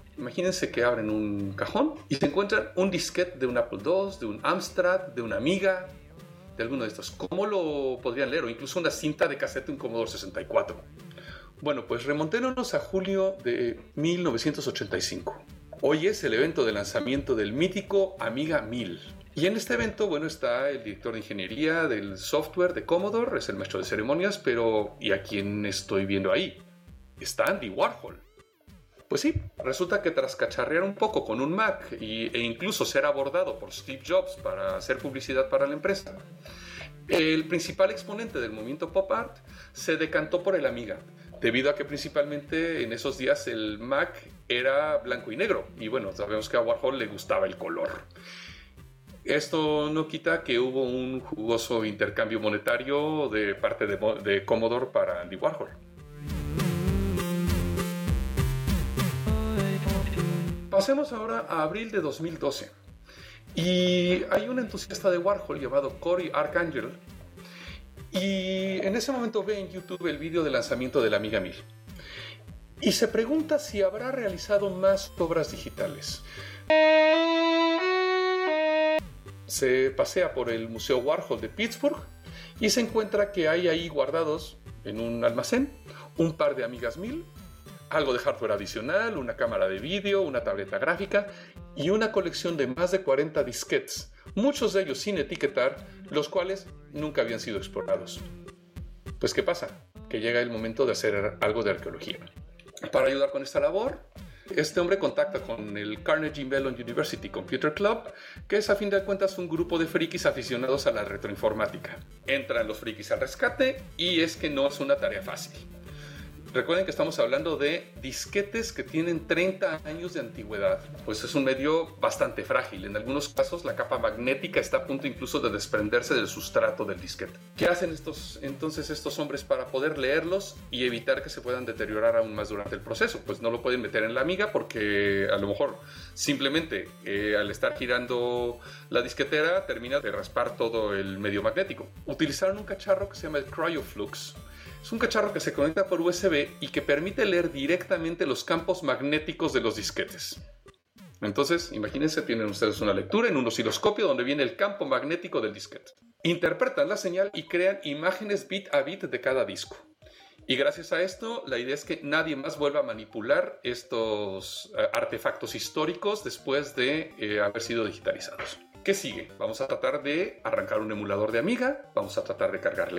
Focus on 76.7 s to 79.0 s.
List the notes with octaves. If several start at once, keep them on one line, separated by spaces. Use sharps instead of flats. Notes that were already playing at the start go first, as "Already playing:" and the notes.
Already playing: D#4
E4
F#4
D#4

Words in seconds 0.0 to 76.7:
Imagínense que abren un cajón y se encuentran un disquete de un Apple II, de un Amstrad, de una Amiga, de alguno de estos. ¿Cómo lo podrían leer? O incluso una cinta de cassette de un Commodore 64. Bueno, pues remontémonos a julio de 1985. Hoy es el evento de lanzamiento del mítico Amiga 1000 y en este evento, bueno, está el director de ingeniería del software de Commodore, es el maestro de ceremonias, pero ¿y a quién estoy viendo ahí? Está Andy Warhol. Pues sí, resulta que tras cacharrear un poco con un Mac e incluso ser abordado por Steve Jobs para hacer publicidad para la empresa, el principal exponente del movimiento pop art se decantó por el Amiga, debido a que principalmente en esos días el Mac era blanco y negro, y bueno, sabemos que a Warhol le gustaba el color. Esto no quita que hubo un jugoso intercambio monetario de parte de, Commodore para Andy Warhol. Pasemos ahora a abril de 2012. Y hay un entusiasta de Warhol llamado Cory Archangel. Y en ese momento ve en YouTube el vídeo de lanzamiento de la Amiga 1000. Y se pregunta si habrá realizado más obras digitales